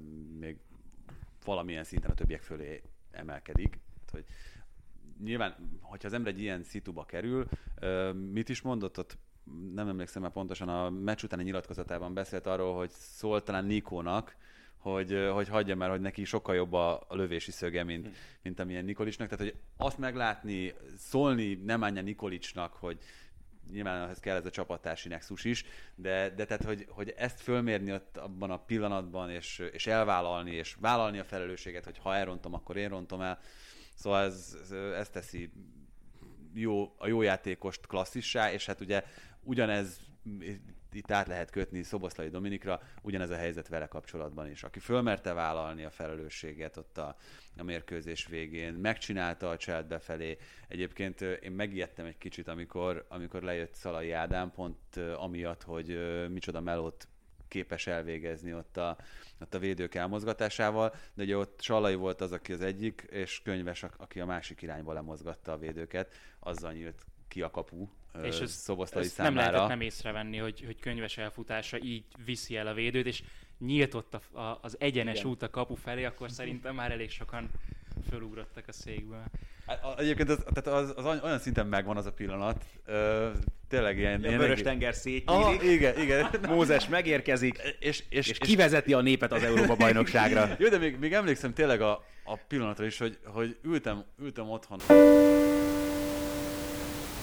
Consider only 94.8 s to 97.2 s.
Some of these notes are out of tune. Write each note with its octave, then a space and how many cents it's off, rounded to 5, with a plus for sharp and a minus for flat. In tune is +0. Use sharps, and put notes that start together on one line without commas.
D4 +0 B4 +0